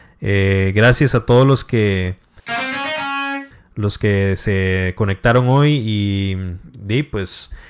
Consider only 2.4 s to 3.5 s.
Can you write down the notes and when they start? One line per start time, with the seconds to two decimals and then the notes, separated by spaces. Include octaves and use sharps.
2.48 A#3
2.58 C4
2.72 C#4
2.85 D#4
2.98 C#4